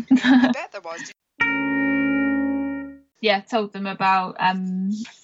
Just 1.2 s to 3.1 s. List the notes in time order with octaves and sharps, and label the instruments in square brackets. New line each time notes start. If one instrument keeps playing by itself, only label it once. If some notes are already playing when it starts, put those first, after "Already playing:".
[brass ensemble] D2 C#4 [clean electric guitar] A#4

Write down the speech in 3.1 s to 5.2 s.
yeah told them about um